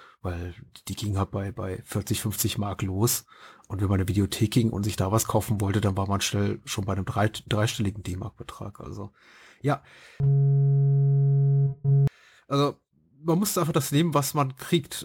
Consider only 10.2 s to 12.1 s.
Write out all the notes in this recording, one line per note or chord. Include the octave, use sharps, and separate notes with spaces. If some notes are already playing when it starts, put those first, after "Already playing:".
Already playing: C#3
C#3